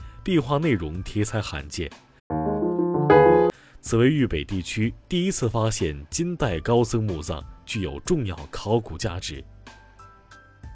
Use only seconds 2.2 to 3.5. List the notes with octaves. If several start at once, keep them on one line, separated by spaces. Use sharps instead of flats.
D#2
G#3
F3
F3
D3
D#2 G#4 B4
F3